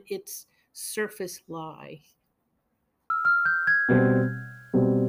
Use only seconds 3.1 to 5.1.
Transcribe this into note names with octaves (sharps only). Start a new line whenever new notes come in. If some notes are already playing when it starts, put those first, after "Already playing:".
Already playing: E6 F6
F6
G6
G#6
B2 G3 C4
B2 G3 C4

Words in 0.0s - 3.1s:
its surface lie.